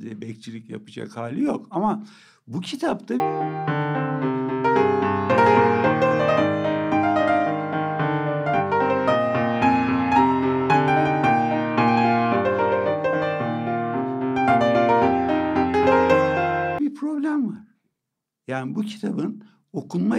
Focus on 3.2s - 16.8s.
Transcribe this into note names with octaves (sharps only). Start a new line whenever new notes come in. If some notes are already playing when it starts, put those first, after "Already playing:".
Already playing: D#3 F4 G4
D#3
D3
C4
C3
C3
A#4
G2 G#4
G2
A#2 C5
A#4
G#4
A#2 A#4
D#3 C5
C5
D#3
D5
D#5
G#2 D5
D#4
G#2 G5
F5
D4 D#5
F5
D#3
D#3
D3
D4
F5
G2 G5
A#4
C4
C5
A#2 D#5
A#2
F2 G#5
F2
G#5
C3 A#5
C3
D3 G#5
G5
D#4
G5
A#2 G5
D#4
A#2 G#5
G5
G#5
F4
G2 D5
C5
D4 A#4
C5
D#3 D5
C5
D#3
D5
A#2
F4
C3
C3
G5
A#2 F5
D5
F4 D5
A#4
F2 G4
D#4
F2 G4
G#4
F2 C5
A#4
D#3 C5
F4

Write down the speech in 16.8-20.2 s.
bir problem var. Yani bu kitabın okunma